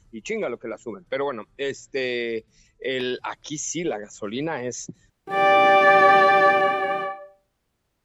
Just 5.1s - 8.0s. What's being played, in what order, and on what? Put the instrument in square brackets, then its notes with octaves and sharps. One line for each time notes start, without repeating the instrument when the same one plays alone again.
[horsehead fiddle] G4 D5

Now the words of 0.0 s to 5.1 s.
Y chinga lo que la suben. Pero bueno, este, el, aquí sí la gasolina es